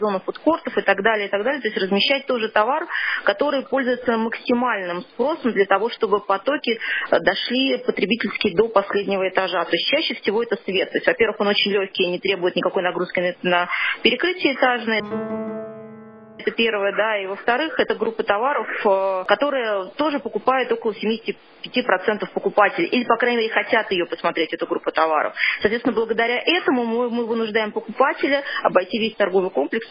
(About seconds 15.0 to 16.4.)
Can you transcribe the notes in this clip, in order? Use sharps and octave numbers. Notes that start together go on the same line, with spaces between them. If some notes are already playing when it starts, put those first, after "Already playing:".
Already playing: G#3
A3
A3
A3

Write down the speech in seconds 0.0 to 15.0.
зона фудкортов и так далее, и так далее, то есть размещать тоже товар, который пользуется максимальным спросом для того, чтобы потоки э, дошли потребительские до последнего этажа. То есть чаще всего это свет. То есть, во-первых, он очень легкий, не требует никакой нагрузки на перекрытие этажное,